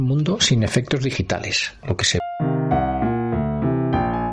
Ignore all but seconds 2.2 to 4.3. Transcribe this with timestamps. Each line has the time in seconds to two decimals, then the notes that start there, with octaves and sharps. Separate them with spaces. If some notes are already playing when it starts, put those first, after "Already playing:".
Already playing: F5
2.40 C3 D#3
2.71 C2 F#5
3.02 A#2
3.32 D2
3.62 C3 E3
3.93 A#1 G5
4.14 G#5